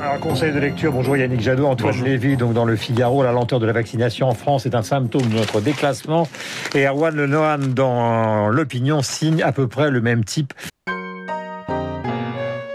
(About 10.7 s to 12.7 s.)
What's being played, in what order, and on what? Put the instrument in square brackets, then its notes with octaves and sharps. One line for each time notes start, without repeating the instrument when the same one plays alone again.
[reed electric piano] F#3 A#4 [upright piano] C6 G6 C#7
[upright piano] D#5 A#5
[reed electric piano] F2 D3 C4 [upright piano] G4 A#5 [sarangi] D#5
[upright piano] G#1 G#4 [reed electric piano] B2 [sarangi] A#3
[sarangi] C#5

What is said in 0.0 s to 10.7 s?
Alors, conseil de lecture, bonjour Yannick Jadot, Antoine Lévy, donc dans le Figaro, la lenteur de la vaccination en France est un symptôme de notre déclassement. Et Erwan Lenohan, dans l'opinion, signe à peu près le même type